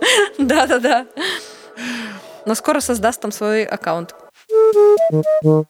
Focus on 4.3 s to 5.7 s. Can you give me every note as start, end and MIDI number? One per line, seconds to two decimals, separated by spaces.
4.51 4.70 69
4.74 4.97 68
4.98 5.10 76
5.11 5.20 51
5.24 5.38 75
5.43 5.60 51